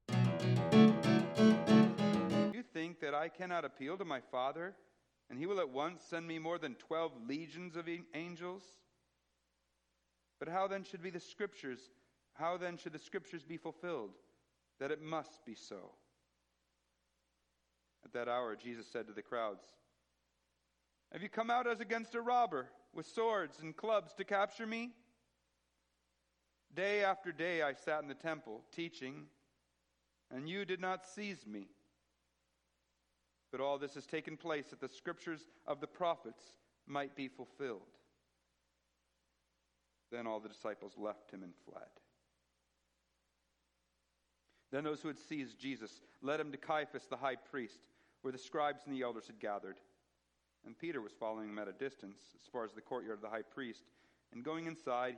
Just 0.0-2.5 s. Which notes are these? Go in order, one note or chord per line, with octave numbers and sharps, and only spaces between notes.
B2 F#3
E2
B2 F#3
E2
D3 F#3 A3 E4
E2
D3 F#3 A3 E4
E2
D3 F#3 A3 E4
E2
D3 F#3 A3 E4
F#2
E3 G#3 D4
F#2
E3 G#3 D4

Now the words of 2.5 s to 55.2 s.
you think that I cannot appeal to my Father, and he will at once send me more than twelve legions of angels? But how then should be the scriptures? How then should the scriptures be fulfilled? That it must be so. At that hour, Jesus said to the crowds, Have you come out as against a robber with swords and clubs to capture me? Day after day I sat in the temple teaching, and you did not seize me. But all this has taken place that the scriptures of the prophets might be fulfilled. Then all the disciples left him and fled. Then those who had seized Jesus led him to Caiaphas the high priest, where the scribes and the elders had gathered. And Peter was following him at a distance, as far as the courtyard of the high priest. And going inside,